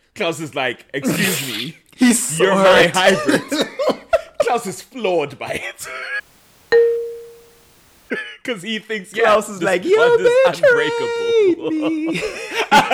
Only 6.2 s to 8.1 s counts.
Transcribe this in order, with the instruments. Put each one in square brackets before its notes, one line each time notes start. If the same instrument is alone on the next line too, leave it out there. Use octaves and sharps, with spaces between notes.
[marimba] A#4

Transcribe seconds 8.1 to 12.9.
because he thinks yeah, klaus is like is betrayed unbreakable. me